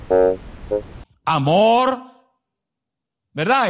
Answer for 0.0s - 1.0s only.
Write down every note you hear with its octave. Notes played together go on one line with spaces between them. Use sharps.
F#2
G#2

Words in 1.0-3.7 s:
amor. ¿Verdad?